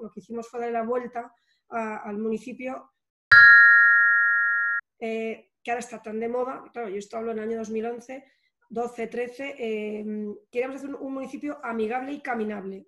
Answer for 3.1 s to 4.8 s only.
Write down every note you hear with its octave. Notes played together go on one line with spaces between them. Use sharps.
F6 G#6 A#6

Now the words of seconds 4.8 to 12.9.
eh, que ahora está tan de moda, claro, yo esto hablo en el año 2011, 12, 13, eh, queríamos hacer un, municipio amigable y caminable.